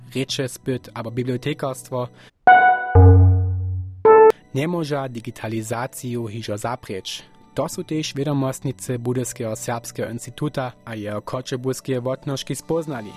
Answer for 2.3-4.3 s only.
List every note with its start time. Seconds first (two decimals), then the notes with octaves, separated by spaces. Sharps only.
2.47 F#5
2.95 F#2
4.05 A4